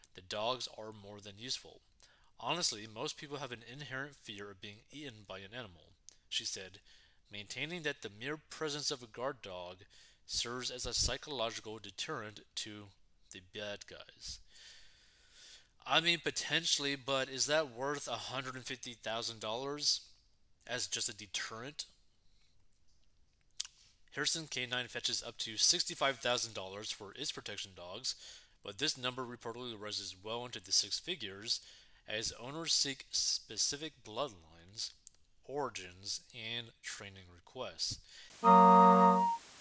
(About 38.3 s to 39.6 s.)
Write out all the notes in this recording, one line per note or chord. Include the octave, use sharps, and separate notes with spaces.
F#3 A#3 A#5 D#6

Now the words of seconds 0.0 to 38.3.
the dogs are more than useful. Honestly, most people have an inherent fear of being eaten by an animal, she said, maintaining that the mere presence of a guard dog serves as a psychological deterrent to the bad guys. I mean, potentially, but is that worth $150,000 as just a deterrent? Harrison Canine fetches up to $65,000 for its protection dogs, but this number reportedly rises well into the six figures as owners seek specific bloodlines, origins, and training requests.